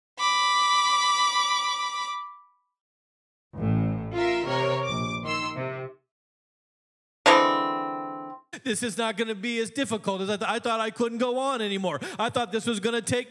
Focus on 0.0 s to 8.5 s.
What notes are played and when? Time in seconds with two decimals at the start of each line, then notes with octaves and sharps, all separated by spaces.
0.19 B5 D6
3.56 A1 A2
4.15 F4 A#4 E5
4.46 C3 A#4 C#5
4.85 A#1 D6
5.23 D#3 C6 E6
5.56 C3
7.26 D3 E3 G#3 C4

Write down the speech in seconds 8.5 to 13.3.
this is not going to be as difficult as I, th- I thought I couldn't go on anymore. I thought this was going to take